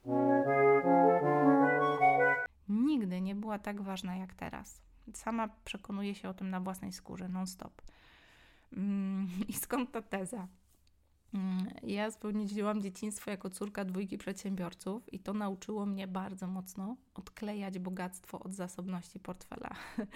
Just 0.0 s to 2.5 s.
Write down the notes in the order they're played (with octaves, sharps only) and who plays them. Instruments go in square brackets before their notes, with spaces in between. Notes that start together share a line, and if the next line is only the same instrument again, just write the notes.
[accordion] B2 [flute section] C#4
[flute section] C#5
[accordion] C#3 [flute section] G#4
[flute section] C#4
[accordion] F3 [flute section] C#4
[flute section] A4
[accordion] D3 [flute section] F4
[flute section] C#4
[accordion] D3 [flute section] B4
[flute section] C#6
[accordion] C#3 [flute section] F#5
[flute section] B4